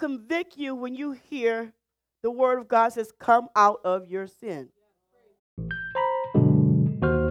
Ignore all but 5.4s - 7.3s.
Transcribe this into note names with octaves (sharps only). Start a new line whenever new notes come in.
A1
G6
C5 A#5 B5
G2 B2 D3 F#3 G#3
D#2 F#4 C5 F6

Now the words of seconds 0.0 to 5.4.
convict you when you hear the word of God says, Come out of your sin.